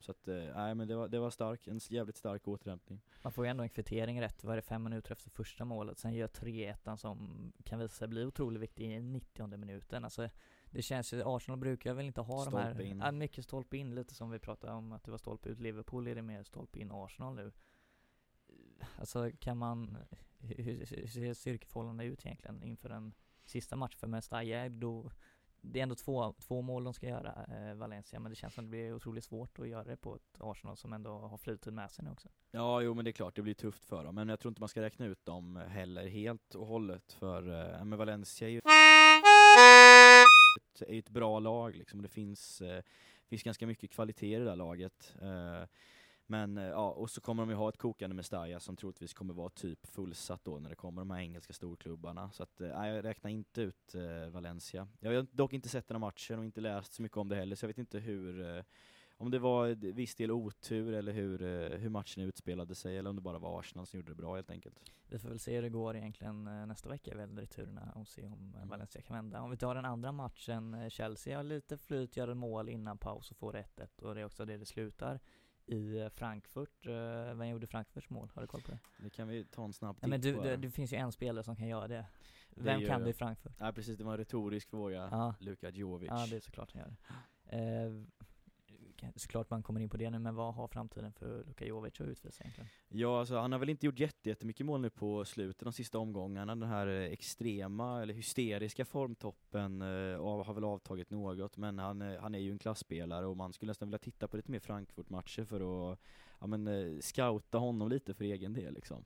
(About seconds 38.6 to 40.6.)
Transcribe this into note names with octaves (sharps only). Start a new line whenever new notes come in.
D#4
G#4
B3
D#6